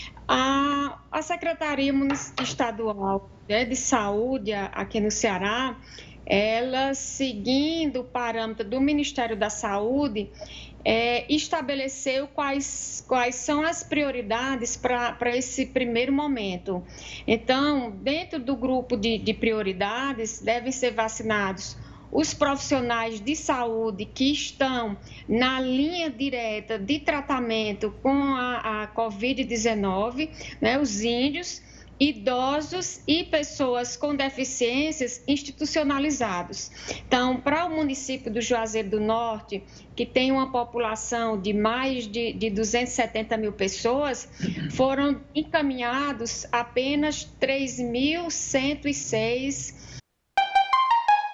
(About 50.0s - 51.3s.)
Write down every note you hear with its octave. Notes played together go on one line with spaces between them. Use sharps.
G5
G5
C6
A#5
G#5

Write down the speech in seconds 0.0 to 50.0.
A, a Secretaria Estadual né, de Saúde aqui no Ceará, ela seguindo o parâmetro do Ministério da Saúde, é, estabeleceu quais, quais são as prioridades para esse primeiro momento. Então, dentro do grupo de, de prioridades, devem ser vacinados os profissionais de saúde que estão na linha direta de tratamento com a, a Covid-19, né, os índios, idosos e pessoas com deficiências institucionalizados. Então, para o município do Juazeiro do Norte, que tem uma população de mais de, de 270 mil pessoas, foram encaminhados apenas 3.106